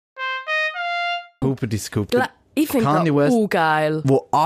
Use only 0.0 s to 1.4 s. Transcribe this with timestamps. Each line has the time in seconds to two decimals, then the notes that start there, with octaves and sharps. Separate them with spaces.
0.18 C5
0.47 D#5
0.76 F5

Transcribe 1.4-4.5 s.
Puppety Scoop. Gla- Ich finde Kanye das West- uh, geil. Wo